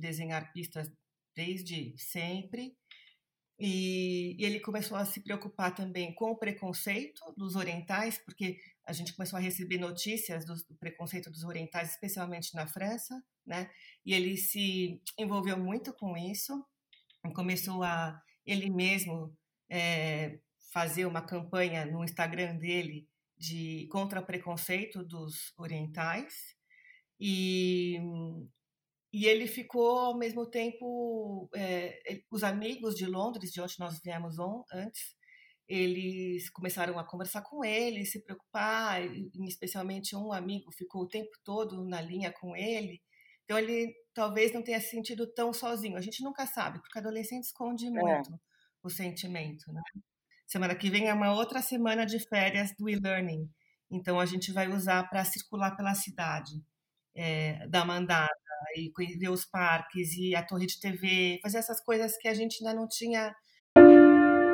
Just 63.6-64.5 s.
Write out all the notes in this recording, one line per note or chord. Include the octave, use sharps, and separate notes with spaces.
D4 F4